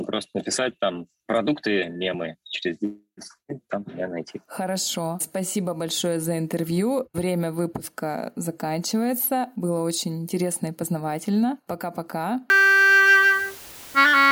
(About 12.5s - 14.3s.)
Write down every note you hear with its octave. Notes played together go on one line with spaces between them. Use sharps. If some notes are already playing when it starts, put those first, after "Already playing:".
Already playing: G4
C#4
D4
C#4